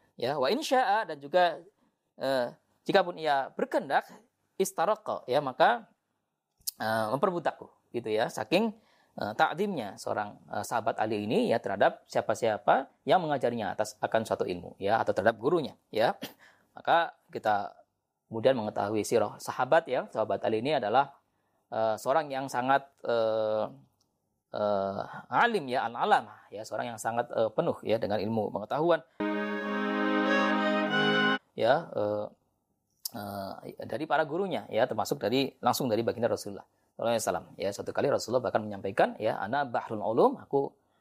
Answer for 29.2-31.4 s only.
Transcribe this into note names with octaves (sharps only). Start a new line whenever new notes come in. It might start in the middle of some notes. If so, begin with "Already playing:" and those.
Already playing: G#3 D#4
C#5
G#3 C4 D#4
C#5
D#5
D#3 G#3 C4 F#5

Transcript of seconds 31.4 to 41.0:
ya uh, uh, dari para gurunya ya termasuk dari langsung dari baginda Rasulullah Sallallahu ya. Satu kali Rasulullah bahkan menyampaikan ya ana bahrul ulum aku